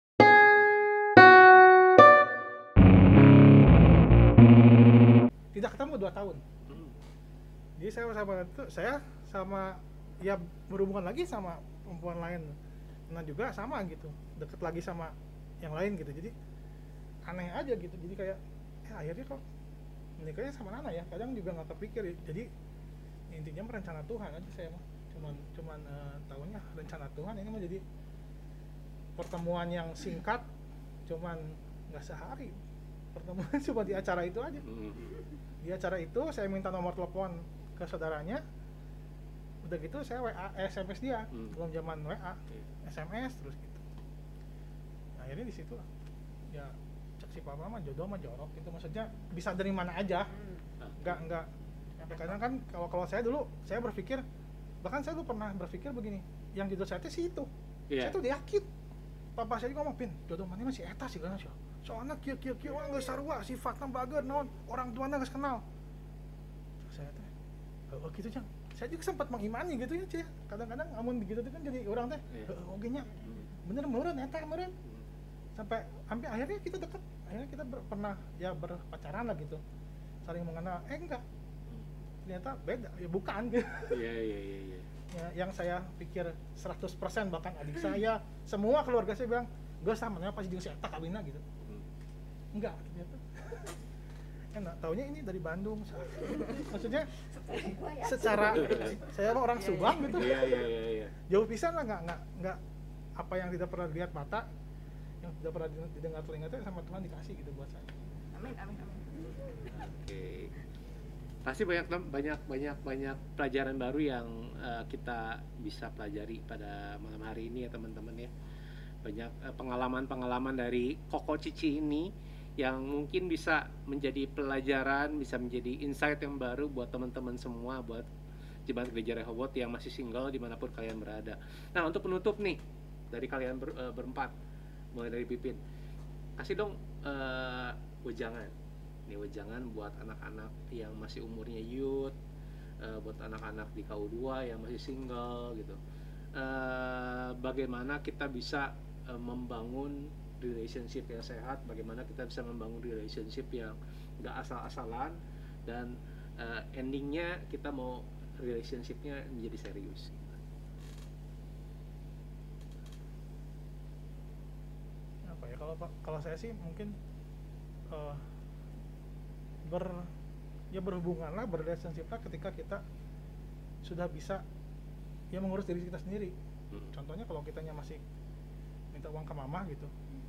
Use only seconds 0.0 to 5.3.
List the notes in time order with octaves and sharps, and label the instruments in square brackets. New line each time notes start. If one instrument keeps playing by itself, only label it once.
[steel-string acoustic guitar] G#4
F#4
D5
[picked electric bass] G#1 F#2
G#2 C#3
A#1 E2
A#1
A#2 A#3 B3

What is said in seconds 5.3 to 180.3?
tidak ketemu dua tahun. Hmm. jadi saya sama itu saya sama ya berhubungan lagi sama perempuan lain nah juga sama gitu. Deket lagi sama yang lain gitu. Jadi aneh aja gitu. Jadi kayak eh akhirnya kok menikahnya sama Nana ya? Kadang juga nggak kepikir jadi intinya mah rencana Tuhan aja saya mah. Cuman cuman eh, tahunya rencana Tuhan ini mau jadi pertemuan yang singkat cuman nggak sehari. Pertemuan cuma di acara itu aja. Hmm. di acara itu saya minta nomor telepon ke saudaranya udah gitu saya WA eh, SMS dia. Hmm. belum zaman WA Iya. SMS terus gitu. Nah, akhirnya di situ ya cek si papa mah jodoh mah jorok itu maksudnya bisa dari mana aja. Hmm. nggak nggak. Ya, kadang kan kalau kalau saya dulu saya berpikir bahkan saya dulu pernah berpikir begini yang jodoh saya teh si itu. Iya. saya tuh yakin papa saya juga ngomong pin jodoh mana masih eta sih? Kan sih soalnya kia kia kia orang nggak sarua sifatnya bager naon? Orang tuanya nggak kenal. Saya teh oh, oh gitu cang saya juga sempat mengimani gitu ya cie kadang-kadang amun begitu tuh kan jadi orang teh Iya. "Heuh, oke nya bener meureun eta meureun. Hmm. sampai hampir akhirnya kita deket. Akhirnya kita ber- pernah ya berpacaran lah gitu. Saling mengenal. Eh enggak. Ternyata beda. Ya bukan. Gitu Iya, iya, iya, iya. ya, yang saya pikir 100% bahkan adik saya semua keluarga saya bilang gue sama pasti jeung si Eta kawinna gitu. Hmm. enggak ternyata enak taunya ini dari Bandung maksudnya ya. secara saya mah orang Subang gitu Iya, iya, iya, iya. jauh pisan lah nggak nggak nggak apa yang tidak pernah dilihat mata yang tidak pernah didengar telinga itu sama Tuhan dikasih gitu buat saya amin amin amin Oke. Pasti banyak banyak banyak banyak pelajaran baru yang eh, kita bisa pelajari pada malam hari ini ya teman-teman ya. Banyak eh, pengalaman-pengalaman dari Koko Cici ini yang mungkin bisa menjadi pelajaran, bisa menjadi insight yang baru buat teman-teman semua, buat jemaat gereja Rehoboth yang masih single di mana pun kalian berada. Nah untuk penutup nih dari kalian ber- eh, berempat, mulai dari Pipin, kasih dong eh, wejangan. Nih wejangan buat anak-anak yang masih umurnya youth eh, buat anak-anak di KU2 yang masih single gitu. Eh, bagaimana kita bisa eh, membangun relationship yang sehat bagaimana kita bisa membangun relationship yang gak asal-asalan dan eh, endingnya kita mau relationshipnya menjadi serius apa ya kalau kalau saya sih mungkin eh, ber ya berhubungan lah berrelationship lah ketika kita sudah bisa ya mengurus diri kita sendiri Hmm. contohnya kalau kitanya masih minta uang ke mama gitu